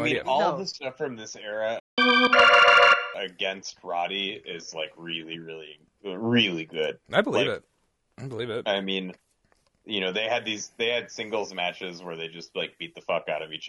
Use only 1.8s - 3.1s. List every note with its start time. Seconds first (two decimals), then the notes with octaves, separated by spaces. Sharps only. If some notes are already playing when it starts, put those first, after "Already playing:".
1.98 B3 D6 G6
2.33 B4 C#5 D5 F5 F6